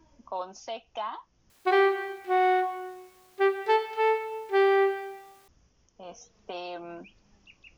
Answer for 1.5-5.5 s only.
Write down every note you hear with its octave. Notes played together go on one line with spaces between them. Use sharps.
F#4
G4
F#4
G4
A4
A4
G4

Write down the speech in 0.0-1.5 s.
con CK.